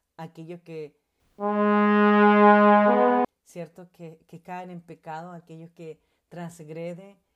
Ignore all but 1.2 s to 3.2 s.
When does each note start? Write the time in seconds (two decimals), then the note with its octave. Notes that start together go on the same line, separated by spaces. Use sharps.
1.41 G#3
2.88 B3